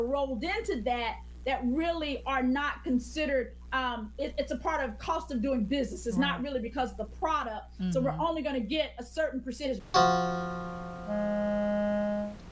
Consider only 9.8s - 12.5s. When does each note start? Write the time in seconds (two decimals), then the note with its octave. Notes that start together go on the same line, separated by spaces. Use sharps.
9.94 F3 F#4
11.07 G#3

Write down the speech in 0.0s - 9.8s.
rolled into that that really are not considered. Um, it- it's a part of cost of doing business. It's not really because of the product. So we're only going to get a certain percentage.